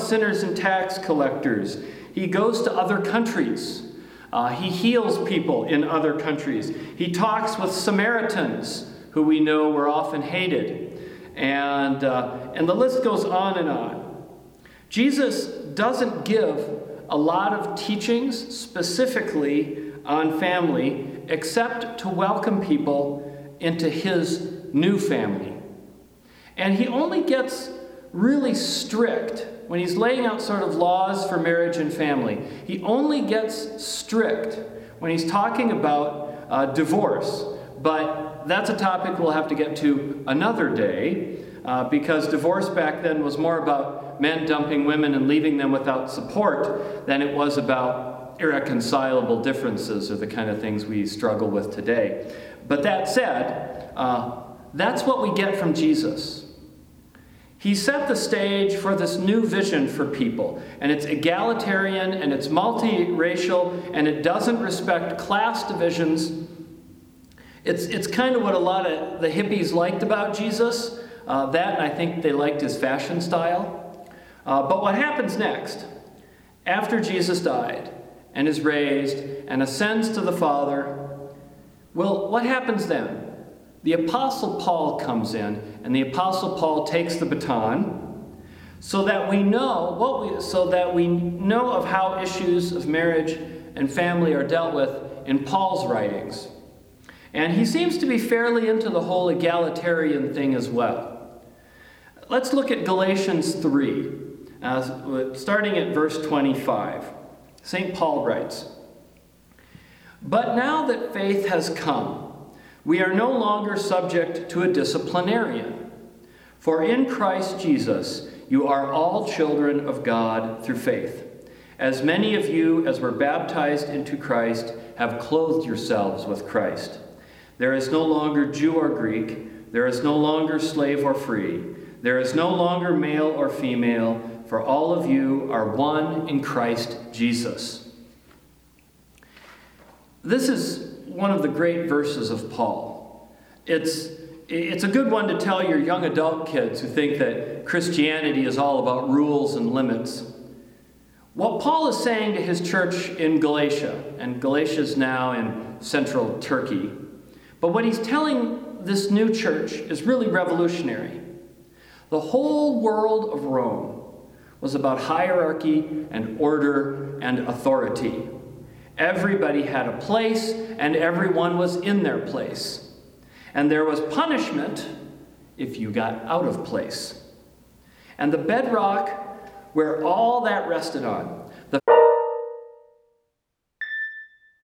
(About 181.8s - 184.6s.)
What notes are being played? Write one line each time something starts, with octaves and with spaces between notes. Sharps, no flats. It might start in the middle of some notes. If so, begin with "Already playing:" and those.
A#4 B4 D5 D#5 A5 A#5
A6